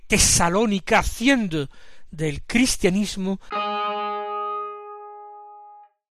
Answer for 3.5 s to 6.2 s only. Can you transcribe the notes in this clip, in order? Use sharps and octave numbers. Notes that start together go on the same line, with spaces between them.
G#4 D#5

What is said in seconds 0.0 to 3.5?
Tesalónica haciendo del cristianismo